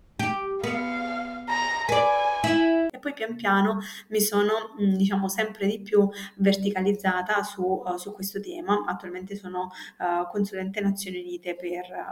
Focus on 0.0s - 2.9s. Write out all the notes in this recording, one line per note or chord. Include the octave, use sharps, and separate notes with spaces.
G4
B3 F5
A#5
B4 D5 G#5
E4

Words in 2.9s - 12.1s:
E poi pian piano mi sono, mh, mm, diciamo, sempre di più verticalizzata su, uh, su questo tema. Attualmente sono uh, consulente Nazioni Unite per,